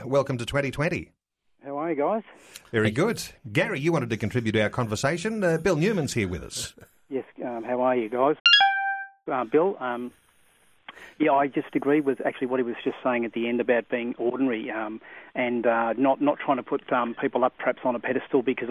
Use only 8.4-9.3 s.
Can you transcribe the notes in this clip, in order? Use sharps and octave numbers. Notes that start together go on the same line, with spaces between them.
F6
G#6
G5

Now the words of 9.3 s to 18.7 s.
Uh, Bill, um, yeah, I just agree with actually what he was just saying at the end about being ordinary um, and uh, not not trying to put um, people up perhaps on a pedestal because